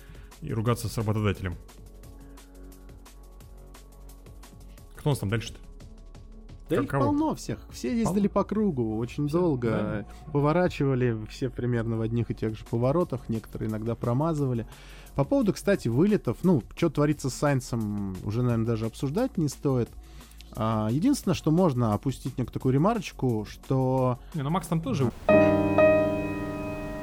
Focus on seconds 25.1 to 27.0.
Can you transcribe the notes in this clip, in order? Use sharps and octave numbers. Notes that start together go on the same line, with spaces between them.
G2 D#3 G3 D#5
D#5